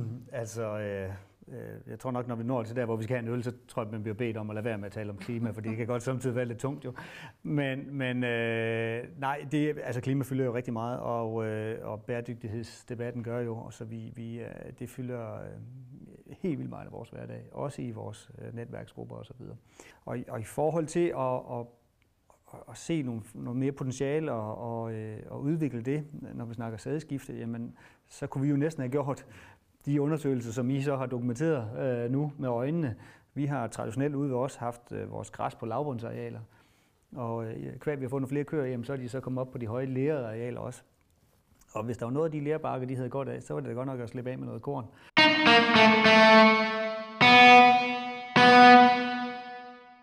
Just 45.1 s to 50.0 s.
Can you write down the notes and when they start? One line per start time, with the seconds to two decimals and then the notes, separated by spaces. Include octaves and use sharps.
45.18 D#4
45.47 A#3
45.76 A3
46.06 A3
47.22 B3
48.37 B3